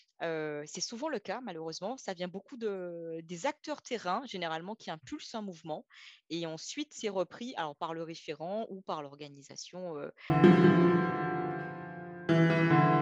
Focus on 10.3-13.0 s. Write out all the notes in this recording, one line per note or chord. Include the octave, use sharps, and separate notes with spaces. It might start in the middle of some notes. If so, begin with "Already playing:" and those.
Already playing: D3 E3
F3
F3
E3
E3
D3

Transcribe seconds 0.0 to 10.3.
c'est souvent le cas, malheureusement. Ça vient beaucoup de, des acteurs terrain, généralement, qui impulsent un mouvement. Et ensuite, c'est repris alors, par le référent ou par l'organisation,